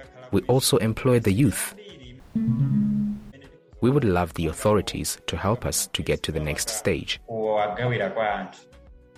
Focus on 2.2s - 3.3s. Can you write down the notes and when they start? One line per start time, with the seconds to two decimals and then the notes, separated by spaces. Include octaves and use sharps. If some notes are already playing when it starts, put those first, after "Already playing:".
2.35 A3
2.47 B2
2.59 C#3
2.71 G#3